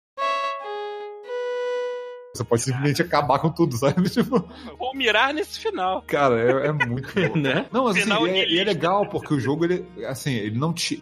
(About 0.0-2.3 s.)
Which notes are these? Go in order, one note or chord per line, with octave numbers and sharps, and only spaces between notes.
C#5 E5
G#4
B4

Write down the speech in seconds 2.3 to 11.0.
Você pode simplesmente acabar com tudo, sabe? Tipo, Vou mirar nesse final. cara, é, é muito. Né? Não, assim, e é, e é legal porque o jogo, ele, assim, ele não te,